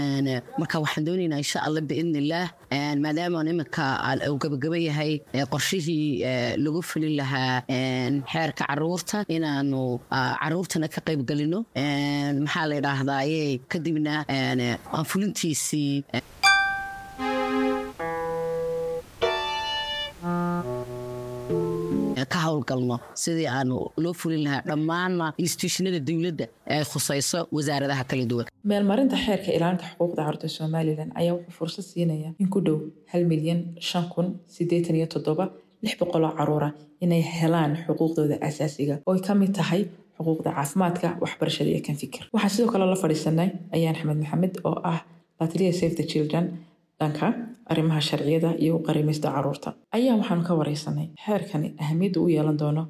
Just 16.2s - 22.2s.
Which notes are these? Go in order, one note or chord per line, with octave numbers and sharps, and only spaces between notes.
G5 D6 G6
C4 G#4
E3
F#4 A#4 D5 E5 A5
F3
B2
B2
E3 F4 A4
G#3 C#4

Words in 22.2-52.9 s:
ka howlgalno sidii aanu loo fulin lahaa dhammaanna instituushinada dowladda ay khusayso wasaaradaha kala duwan. Meelmarinta xeerka ilaalinta xuquuqda carruurta somalilan ayaa wuxuu fursad siinaya in ku dhow hal milyan shan kun siddeetan iyo toddoba lix boqoloo caruura inay helaan xuquuqdooda asaasiga oo ay ka mid tahay xuquuqda caafimaadka waxbarashada iyo kan fikir. Waxaa sidoo kale la fadhiisanay ayaan axmed maxamed oo ah lataliya safe the children dhanka arrimaha sharciyada iyo u qarimista carruurta ayaa waxaanu ka wareysanay xeerkani ahamiyadda u yeelan doono